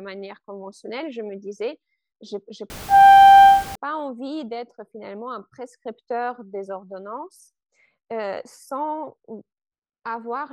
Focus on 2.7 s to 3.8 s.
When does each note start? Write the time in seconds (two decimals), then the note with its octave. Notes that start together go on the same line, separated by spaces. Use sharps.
2.91 G5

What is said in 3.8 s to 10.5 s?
pas envie d'être finalement un prescripteur des ordonnances euh, sans avoir